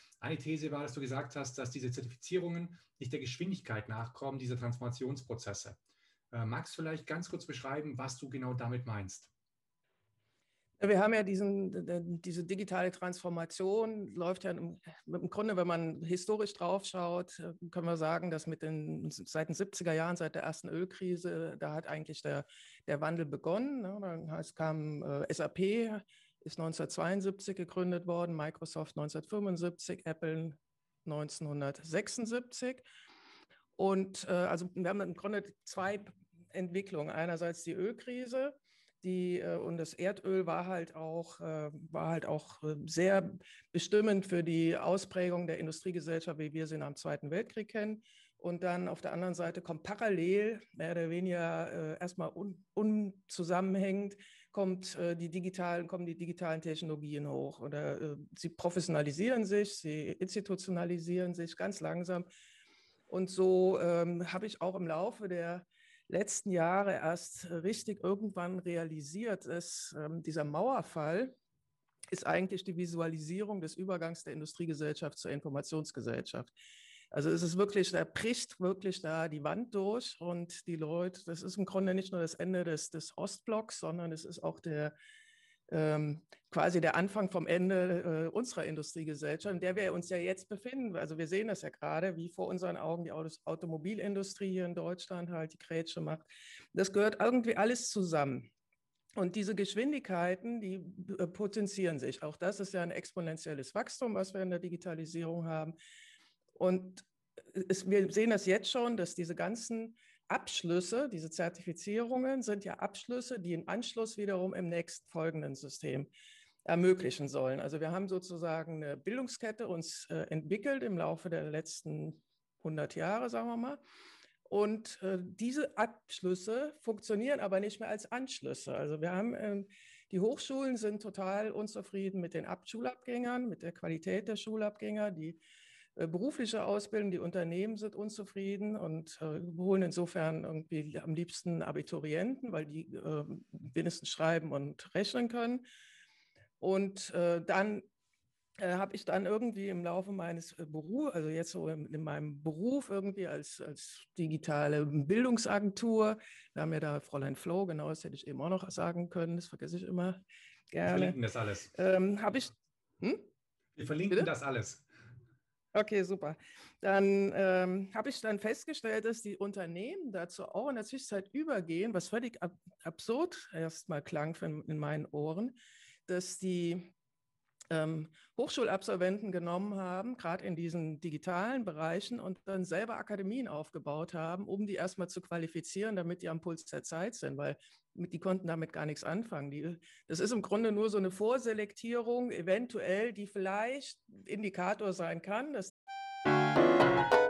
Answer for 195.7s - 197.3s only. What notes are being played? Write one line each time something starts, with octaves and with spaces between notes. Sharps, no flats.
G5
D3 A3 F#4 F5 G5 G#5
E3 G#3 B3 C#4 D4 F4 F#4 E5
F#1 B1 F#2 B4 C5 D#5
G#5 A#5 F#6
C#3 D#4 A4 B4 F#5